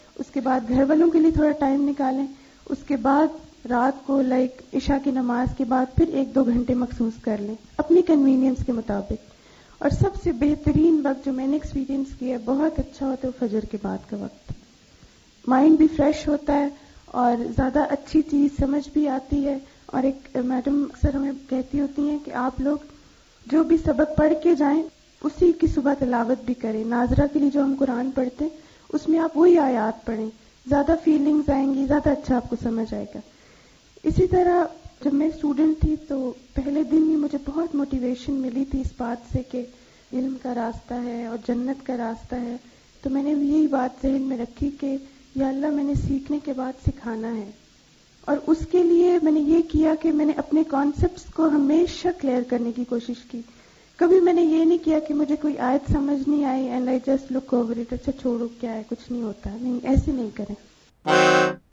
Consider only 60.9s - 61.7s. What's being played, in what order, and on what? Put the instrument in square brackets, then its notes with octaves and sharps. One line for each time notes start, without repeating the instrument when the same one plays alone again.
[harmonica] D#3 F#3 C4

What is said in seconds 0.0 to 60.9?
اس کے بعد گھر والوں کے لیے تھوڑا ٹائم نکالیں۔ اس کے بعد رات کو لائک عشاء کی نماز کے بعد پھر ایک دو گھنٹے مخصوص کر لیں۔ اپنی کنوینئنس کے مطابق۔ اور سب سے بہترین وقت جو میں نے ایکسپیرینس کیا ہے، بہت اچھا ہوتا ہے فجر کے بعد کا وقت۔ مائنڈ بھی فریش ہوتا ہے اور زیادہ اچھی چیز سمجھ بھی آتی ہے۔ اور ایک میڈم اکثر ہمیں کہتی ہوتی ہیں کہ آپ لوگ جو بھی سبق پڑھ کے جائیں، اسی کی صبح تلاوت بھی کریں۔ ناظرہ کے لیے جو ہم قرآن پڑھتے ہیں، اس میں آپ وہی آیات پڑھیں۔ زیادہ فیلنگز آئیں گی، زیادہ اچھا آپ کو سمجھ آئے گا۔ اسی طرح جب میں اسٹوڈنٹ تھی تو پہلے دن ہی مجھے بہت موٹیویشن ملی تھی اس بات سے کہ علم کا راستہ ہے اور جنت کا راستہ ہے۔ تو میں نے یہی بات ذہن میں رکھی کہ یا اللہ میں نے سیکھنے کے بعد سکھانا ہے۔ اور اس کے لیے میں نے یہ کیا کہ میں نے اپنے کانسیپٹس کو ہمیشہ کلیئر کرنے کی کوشش کی۔ کبھی میں نے یہ نہیں کیا کہ مجھے کوئی آیت سمجھ نہیں آئی and I just look over it اچھا چھوڑو، کیا ہے؟ کچھ نہیں ہوتا۔ نہیں، ایسے نہیں کریں۔